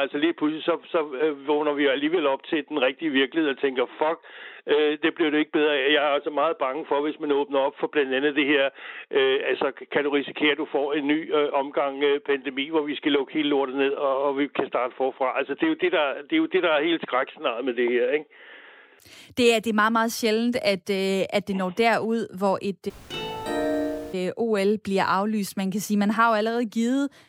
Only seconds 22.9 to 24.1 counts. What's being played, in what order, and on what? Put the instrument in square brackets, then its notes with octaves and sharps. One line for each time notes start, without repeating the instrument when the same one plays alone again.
[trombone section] A1 [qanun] A4 F#5
[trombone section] D4 [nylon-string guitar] F4 A#4 [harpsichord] D#5 G5